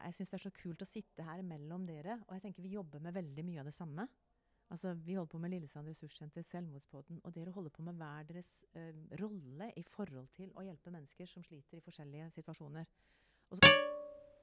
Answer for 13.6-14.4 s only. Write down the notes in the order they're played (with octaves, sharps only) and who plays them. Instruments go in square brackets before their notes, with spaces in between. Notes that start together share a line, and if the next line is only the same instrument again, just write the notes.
[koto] C#5 D5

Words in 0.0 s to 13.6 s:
jeg syns det er så kult å sitte her mellom dere. Og jeg tenker vi jobber med veldig mye av det samme. Altså, Vi holder på med Lillesand ressurssenter, Selvmordspodden, og dere holder på med hver deres uh, rolle i forhold til å hjelpe mennesker som sliter i forskjellige situasjoner. Og